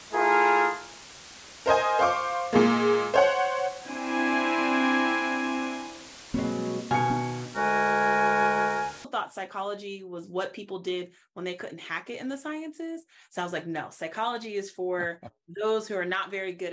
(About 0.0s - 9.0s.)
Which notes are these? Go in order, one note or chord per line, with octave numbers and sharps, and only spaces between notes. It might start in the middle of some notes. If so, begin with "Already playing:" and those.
A3 E4 F4 G#4 A#4
A#4 C5 D#5 G#5
C5 F5 C#6 D6
A#2 G#3 A#3
C5 C#5 F#5
C4 D4 E4 G#5
B2 F#3 G#3 A#3 C4
B2 D#3 F5 G#5 C#7
B3 D4
D2 G#3 F#4 A#4 G#5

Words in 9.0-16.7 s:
thought psychology was what people did when they couldn't hack it in the sciences. So I was like, no, psychology is for those who are not very good